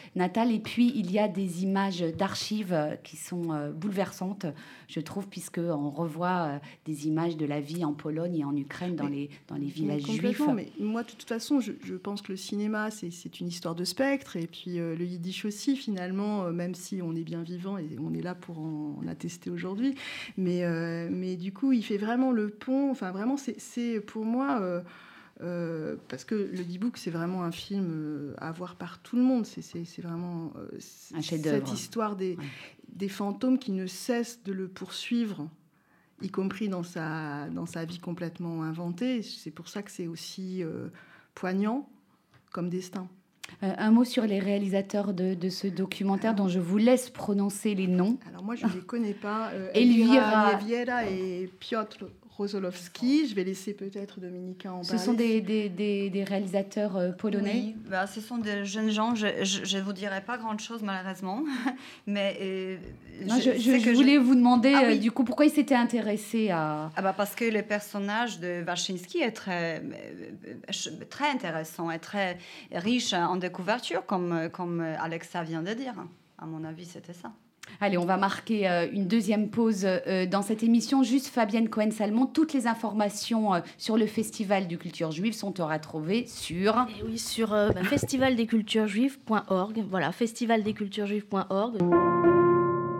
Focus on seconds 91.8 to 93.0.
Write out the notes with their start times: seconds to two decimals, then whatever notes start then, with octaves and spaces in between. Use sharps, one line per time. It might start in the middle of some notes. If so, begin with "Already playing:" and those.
Already playing: F3
91.92 F4
92.24 F4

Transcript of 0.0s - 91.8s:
natal. Et puis, il y a des images d'archives qui sont euh, bouleversantes, je trouve, puisqu'on revoit euh, des images de la vie en Pologne et en Ukraine, dans, les, dans les villages juifs. Mais moi, de toute façon, je, je pense que le cinéma, c'est une histoire de spectre. Et puis, euh, le yiddish aussi, finalement, même si on est bien vivant et on est là pour en, attester aujourd'hui. Mais, mais du coup, il fait vraiment le pont. Enfin, vraiment, c'est pour moi... Euh, parce que le D-Book, c'est vraiment un film euh, à voir par tout le monde. C'est vraiment euh, cette histoire des, des, fantômes qui ne cessent de le poursuivre, y compris dans sa, dans sa vie complètement inventée. C'est pour ça que c'est aussi poignant comme destin. un mot sur les réalisateurs de, de ce documentaire dont je vous laisse prononcer les noms. Alors moi, je ne les connais pas. Elvira, Elvira et Piotr Rosolowski. Je vais laisser peut-être Dominica en parler. Ce sont des, des, des, réalisateurs euh, polonais Oui, bah, ce sont des jeunes gens. Je ne vous dirai pas grand-chose, malheureusement. Mais euh, je, je, voulais vous demander, ah euh, du coup, pourquoi ils s'étaient intéressés à... Ah bah parce que le personnage de Waczynski est très, très intéressant et très riche en découverture, comme, comme Alexa vient de dire. À mon avis, c'était ça. Allez, on va marquer euh, une deuxième pause euh, dans cette émission. Juste Fabienne Cohen-Salmon, toutes les informations euh, sur le Festival du culture juive sont à retrouver sur... Oui, sur bah, festivaldesculturesjuives.org. Voilà, festivaldesculturesjuives.org,